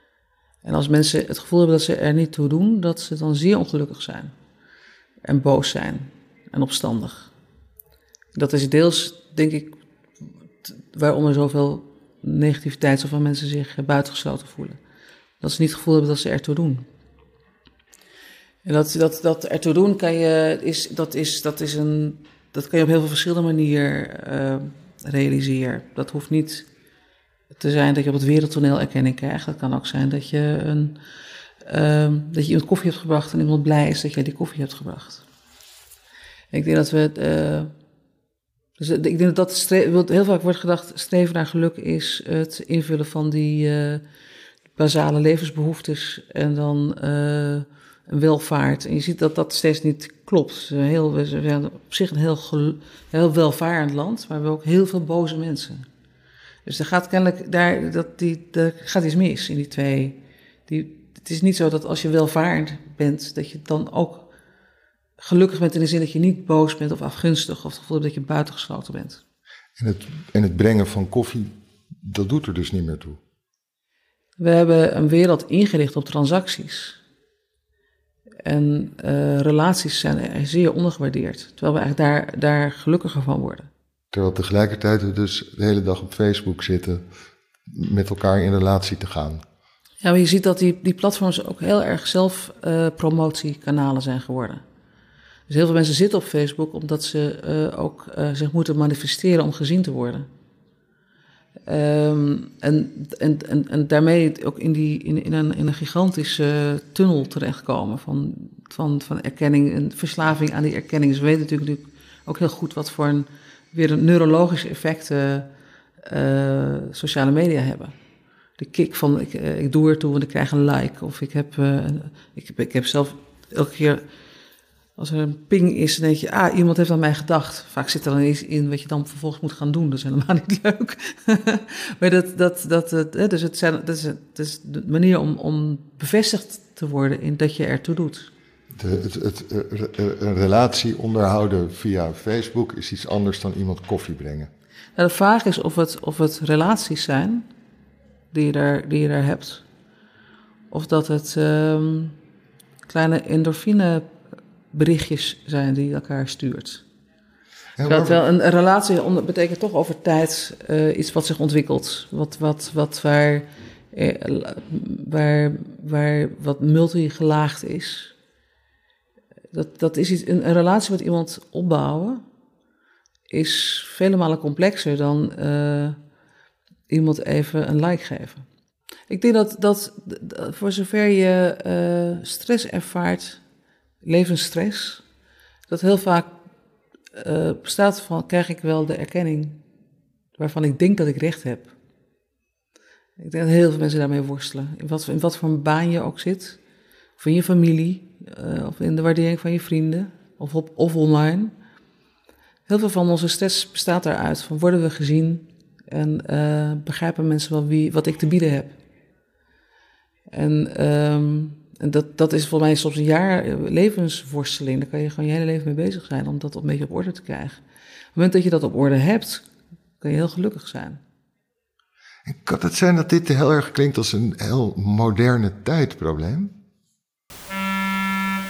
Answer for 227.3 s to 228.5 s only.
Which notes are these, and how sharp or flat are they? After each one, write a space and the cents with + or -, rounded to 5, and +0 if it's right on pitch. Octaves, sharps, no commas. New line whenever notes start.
G3 -25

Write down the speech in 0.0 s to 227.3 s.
En als mensen het gevoel hebben dat ze er niet toe doen, dat ze dan zeer ongelukkig zijn. En boos zijn. En opstandig. Dat is deels, denk ik, waarom er zoveel negativiteit, zoveel mensen zich buitengesloten voelen. Dat ze niet het gevoel hebben dat ze ertoe doen. En dat, dat, dat ertoe doen kan je, is, dat, is, dat, is een, dat kan je op heel veel verschillende manieren uh, realiseren. Dat hoeft niet te zijn dat je op het wereldtoneel erkenning krijgt. Dat kan ook zijn dat je, een, uh, dat je iemand koffie hebt gebracht en iemand blij is dat jij die koffie hebt gebracht. ik denk dat we, uh, Dus ik denk dat heel vaak wordt gedacht, streven naar geluk is het invullen van die uh, basale levensbehoeftes en dan een welvaart. En je ziet dat dat steeds niet klopt. Heel, we zijn op zich een heel, heel welvarend land, maar we hebben ook heel veel boze mensen. Dus er gaat kennelijk daar, dat die, er gaat iets mis in die twee. Die, het is niet zo dat als je welvarend bent, dat je dan ook gelukkig bent in de zin dat je niet boos bent of afgunstig of het gevoel dat je buitengesloten bent. En het, en het brengen van koffie, dat doet er dus niet meer toe. We hebben een wereld ingericht op transacties. En uh, relaties zijn zeer ondergewaardeerd. Terwijl we eigenlijk daar, daar gelukkiger van worden. Terwijl tegelijkertijd we dus de hele dag op Facebook zitten met elkaar in relatie te gaan. Ja, maar je ziet dat die, die platforms ook heel erg zelf uh, zijn geworden. Dus heel veel mensen zitten op Facebook omdat ze uh, ook uh, zich moeten manifesteren om gezien te worden. Um, en, en, en, en daarmee ook in, die, in, in, een, in een gigantische tunnel terechtkomen van, van, van erkenning en verslaving aan die erkenning. We weten natuurlijk ook heel goed wat voor een, weer een neurologische effecten uh, sociale media hebben. De kick van ik, ik doe er toe en ik krijg een like. Of ik heb, ik, ik heb zelf elke keer als er een ping is, dan denk je, ah, iemand heeft aan mij gedacht. Vaak zit er dan iets in wat je dan vervolgens moet gaan doen. Dat is helemaal niet leuk. maar dat, dat, dat, dat, dus het, zijn, dat, is, is de manier om, om bevestigd te worden in dat je ertoe doet. De, het, het, een relatie onderhouden via Facebook is iets anders dan iemand koffie brengen. Nou, de vraag is of het, of het relaties zijn die je daar, die je daar hebt. Of dat het um, kleine endorfine berichtjes zijn die elkaar stuurt. Maar... wel een, relatie betekent toch over tijd uh, iets wat zich ontwikkelt. Wat, wat, wat waar, eh, waar, waar wat multigelaagd is. Dat, dat is iets, een, een relatie met iemand opbouwen is vele malen complexer dan uh, iemand even een like geven. Ik denk dat, dat, dat voor zover je uh, stress ervaart levensstress, dat heel vaak uh, bestaat van, krijg ik wel de erkenning waarvan ik denk dat ik recht heb. Ik denk dat heel veel mensen daarmee worstelen. In wat, in wat voor een baan je ook zit, of in je familie, uh, of in de waardering van je vrienden, of, of online. Heel veel van onze stress bestaat daaruit, van worden we gezien en uh, begrijpen mensen wel wie, wat ik te bieden heb. En um, en dat, dat is voor mij soms een jaar eh, levensworsteling. Daar kan je gewoon je hele leven mee bezig zijn om dat een beetje op orde te krijgen. Op het moment dat je dat op orde hebt, kan je heel gelukkig zijn. Kan het zijn dat dit heel erg klinkt als een heel moderne tijdprobleem?